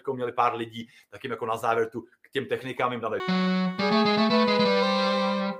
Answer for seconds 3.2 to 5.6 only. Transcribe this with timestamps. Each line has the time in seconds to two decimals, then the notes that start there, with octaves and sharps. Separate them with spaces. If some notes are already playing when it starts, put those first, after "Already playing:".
Already playing: F#4
3.28 F#3
3.79 G3 G#4
3.91 A3
4.05 G#3
4.17 A3
4.30 A3 B4
4.47 G#3
4.59 G#3
4.65 G3
4.82 C5